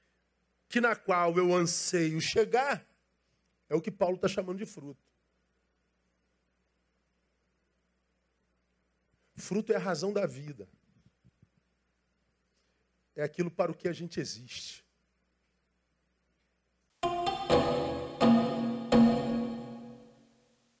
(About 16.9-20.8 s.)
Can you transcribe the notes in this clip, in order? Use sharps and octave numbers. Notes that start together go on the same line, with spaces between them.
F4
G4
E2 C3 E3 G3 C#4
C3 E3 A#3 C#4
C3 E3 A#3 C#4